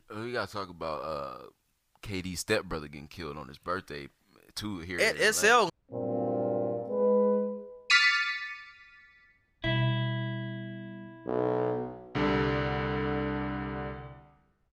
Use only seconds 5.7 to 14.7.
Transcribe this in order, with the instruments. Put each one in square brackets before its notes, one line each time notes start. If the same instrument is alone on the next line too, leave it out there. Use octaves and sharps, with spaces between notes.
[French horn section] G2 A#2 F#3 A#3 C4
G#3 B4
[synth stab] D6 F6 A6 B6 C#7 D#7
[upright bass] B2 G3 [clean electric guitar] E4
[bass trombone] B1
[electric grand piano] C2 D3 G3 A4